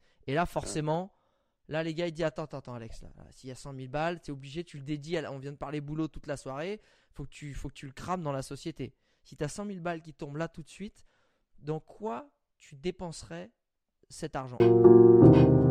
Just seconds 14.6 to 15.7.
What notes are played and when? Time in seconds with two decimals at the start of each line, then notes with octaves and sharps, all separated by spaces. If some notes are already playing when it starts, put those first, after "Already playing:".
Already playing: A#2 F#3 A#3
14.84 A#2 F#3 A#3
15.21 E1 E2 C3 D#3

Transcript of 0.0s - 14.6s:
Et là, forcément, là, les gars, ils disent Attends, attends, Alex, là, s'il y a 100 000 balles, es obligé, tu le dédies, on vient de parler boulot toute la soirée, faut que tu, faut que tu le crames dans la société. Si tu as 100 000 balles qui tombent là tout de suite, dans quoi tu dépenserais cet argent?